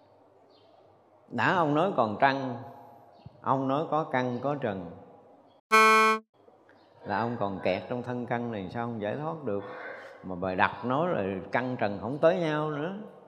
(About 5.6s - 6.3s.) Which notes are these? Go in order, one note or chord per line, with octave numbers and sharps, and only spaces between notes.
A3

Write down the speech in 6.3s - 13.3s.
là ông còn kẹt trong thân căn này sao không giải thoát được? Mà bài đặt nói là căn trần không tới nhau nữa.